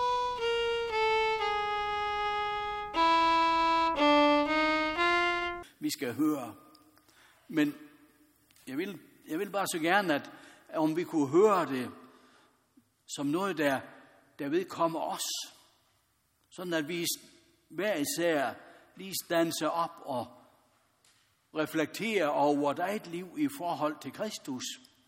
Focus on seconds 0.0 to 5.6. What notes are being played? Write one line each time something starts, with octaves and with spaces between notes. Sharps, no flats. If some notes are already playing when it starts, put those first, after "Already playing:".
Already playing: B4
A#4
A4
G#4
E4
D4
D#4
F4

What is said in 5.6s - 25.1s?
vi skal høre. Men jeg vil, jeg vil bare så gerne, at om vi kunne høre det som noget, der, der vedkommer os. Sådan at vi hver især lige standser op og reflekterer over vores eget liv i forhold til Kristus.